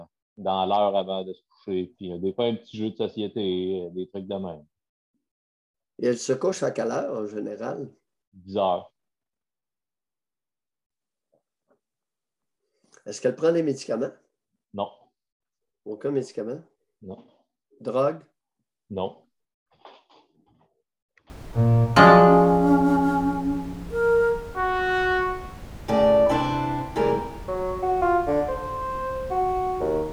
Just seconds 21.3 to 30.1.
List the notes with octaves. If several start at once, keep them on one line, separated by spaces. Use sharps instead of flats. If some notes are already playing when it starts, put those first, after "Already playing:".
A#2
F3 F#3 G#3 D4
C#4
A#4
F#4
D2 A2 C#3 D5
C3 D4 E4 B4 C5
C3 E3 G3 G#3 A#4
F#3
F#4
F4
D3
C5
F#4
D#2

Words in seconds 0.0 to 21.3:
dans l'heure avant de se coucher. Puis des fois, un petit jeu de société, des trucs de même. Et elle se couche à quelle heure en général? 10 heures. Est-ce qu'elle prend des médicaments? Non. Aucun médicament? Non. Drogue? Non.